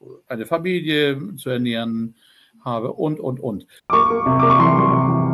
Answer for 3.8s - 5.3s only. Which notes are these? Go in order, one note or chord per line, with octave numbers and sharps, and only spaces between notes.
D6
A#3 C#6
A#3
C3
A#3 D6
C#6
E3 C6
G3
C3
E3